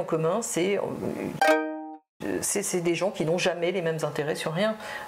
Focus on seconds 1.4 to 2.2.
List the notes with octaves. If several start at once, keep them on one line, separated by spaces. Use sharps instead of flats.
D#4 A#4 D#5 G5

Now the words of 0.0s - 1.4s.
en commun, c'est